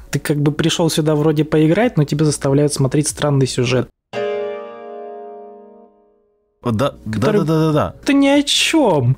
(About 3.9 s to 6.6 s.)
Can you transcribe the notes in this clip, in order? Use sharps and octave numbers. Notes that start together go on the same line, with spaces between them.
G#3 A#3 D#4 D5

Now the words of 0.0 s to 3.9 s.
Ты как бы пришел сюда вроде поиграть, но тебя заставляют смотреть странный сюжет.